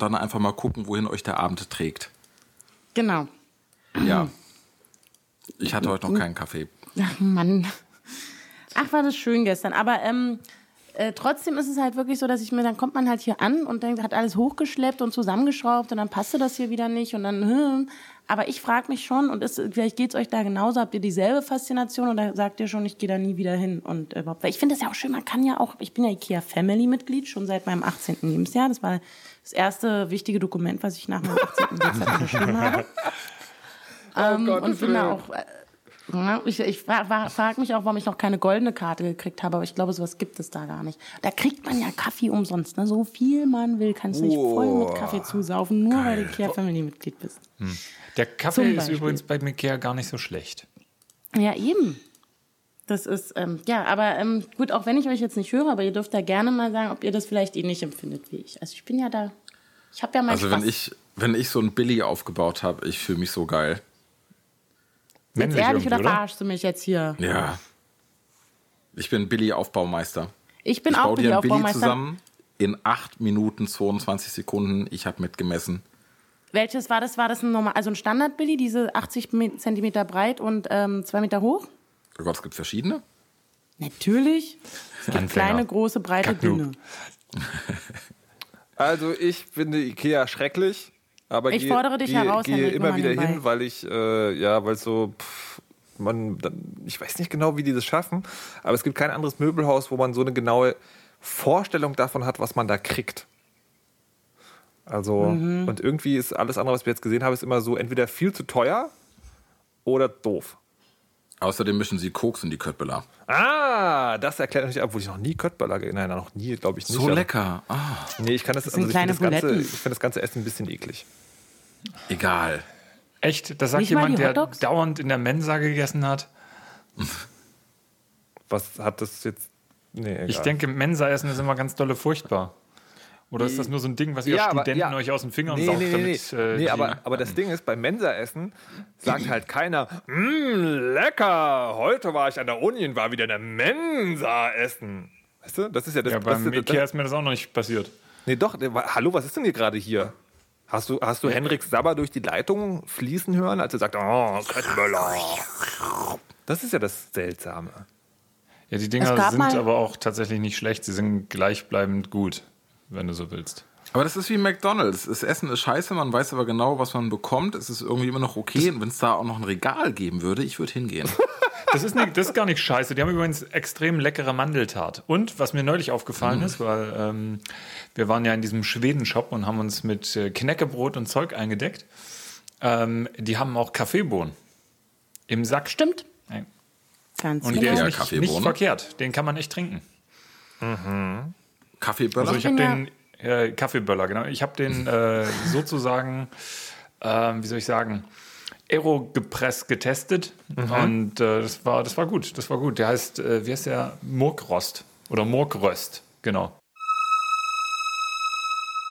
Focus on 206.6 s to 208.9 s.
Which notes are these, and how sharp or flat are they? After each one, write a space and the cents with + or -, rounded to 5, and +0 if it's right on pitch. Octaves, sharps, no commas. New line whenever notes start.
E6 -40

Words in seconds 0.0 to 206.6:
dann einfach mal gucken, wohin euch der Abend trägt. Genau. Ja. Ich hatte heute noch keinen Kaffee. Ach Mann. Ach, war das schön gestern. Aber ähm, äh, trotzdem ist es halt wirklich so, dass ich mir, dann kommt man halt hier an und denkt, hat alles hochgeschleppt und zusammengeschraubt und dann passte das hier wieder nicht und dann, hm. Aber ich frage mich schon und ist, vielleicht geht's euch da genauso, habt ihr dieselbe Faszination oder sagt ihr schon, ich gehe da nie wieder hin und äh, überhaupt, weil ich finde das ja auch schön, man kann ja auch, ich bin ja IKEA Family Mitglied schon seit meinem 18. Lebensjahr, das war das erste wichtige Dokument, was ich nach meinem 18. Geburtstag unterschrieben habe. Ähm, und bin da auch. Äh, ich ich frage frag mich auch, warum ich noch keine goldene Karte gekriegt habe, aber ich glaube, sowas gibt es da gar nicht. Da kriegt man ja Kaffee umsonst. Ne? So viel man will, kannst du dich voll mit Kaffee zusaufen, nur weil du Ikea Family Mitglied bist. Der Kaffee ist übrigens bei Ikea gar nicht so schlecht. Ja, eben. Das ist, ähm, ja, aber ähm, gut, auch wenn ich euch jetzt nicht höre, aber ihr dürft da gerne mal sagen, ob ihr das vielleicht ähnlich empfindet wie ich. Also ich bin ja da, ich habe ja mal Also Spaß. wenn ich, wenn ich so ein Billy aufgebaut habe, ich fühle mich so geil. jetzt Männlich ehrlich irgendwie, oder verarschst du mich jetzt hier? Ja. Ich bin Billy Aufbaumeister. Ich bin ich auch baue Billy zusammen in 8 Minuten 22 Sekunden. Ich habe mitgemessen. Welches war das? War das ein normal, also ein Standard-Billy, diese 80 Me- Zentimeter breit und ähm, 2 Meter hoch? Oh Gott, es gibt verschiedene. Natürlich. Es gibt Anfänger. kleine, große, breite, dünne. Also ich finde Ikea schrecklich, aber Ich gehe, fordere dich gehe, heraus, gehe Henrik, immer wieder hin, weil ich äh, ja, weil so pff, man, dann, ich weiß nicht genau, wie die das schaffen, aber es gibt kein anderes Möbelhaus, wo man so eine genaue Vorstellung davon hat, was man da kriegt. Also Mhm. und irgendwie ist alles andere, was wir jetzt gesehen haben, ist immer so entweder viel zu teuer oder doof. Außerdem mischen sie Koks in die Köttbullar. Ah, das erklärt natürlich, obwohl ich noch nie Köttbullar, ge- nein, noch nie, glaube ich nicht. So aber- lecker. Ah, Nee, ich kann das, sind also ich finde das, ganze, ich das ganze Essen ein bisschen eklig. egal. Echt? Das sagt Nicht jemand, der dauernd in der Mensa gegessen hat. Was hat das jetzt? Nee, egal. Ich denke, Mensa-Essen ist immer ganz dolle furchtbar. Oder ist das nur so ein Ding, was ihr Ja, aber- Studenten ja. euch aus den Fingern Nee, saugt, nee, nee, damit nee. äh, nee aber, aber das Ding ist, beim Mensa-Essen sagt halt keiner, mmm, lecker, heute war ich an der Uni und war wieder in der Mensa essen. Weißt du, das ist ja das. ja, beim das, Ikea das ist mir das auch noch nicht passiert. Nee, doch, hallo, was ist denn hier gerade hier? Hast du, hast du Henrik Sabber durch die Leitung fließen hören, als er sagt, oh, Köttböller. Das ist ja das Seltsame. Ja, die Dinger sind aber auch tatsächlich nicht schlecht. Sie sind gleichbleibend gut, wenn du so willst. Aber das ist wie McDonalds. Das Essen ist scheiße, man weiß aber genau, was man bekommt. Es ist irgendwie immer noch okay. Und wenn es da auch noch ein Regal geben würde, ich würde hingehen. Das ist, nicht, das ist gar nicht scheiße. Die haben übrigens extrem leckere Mandeltat. Und was mir neulich aufgefallen ist, weil ähm, wir waren ja in diesem Schweden-Shop und haben uns mit äh, Knäckebrot und Zeug eingedeckt. Ähm, die haben auch Kaffeebohnen im Sack. Stimmt. Nein. Ganz Und genau. der ist Ja, nicht, Kaffeebohnen. nicht verkehrt. Den kann man echt trinken. Kaffeeböller? Also ich habe den äh, Kaffeeböller, genau. Ich habe den äh, sozusagen, äh, wie soll ich sagen, Aerogepress getestet und äh, das war das war gut, das war gut. Der heißt, äh, wie heißt der? Murkröst oder Murkröst, genau.